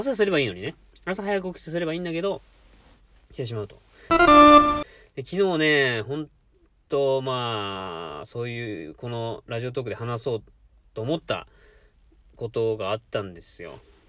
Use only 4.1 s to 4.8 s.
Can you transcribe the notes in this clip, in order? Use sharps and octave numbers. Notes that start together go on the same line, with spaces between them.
E4
F4
D4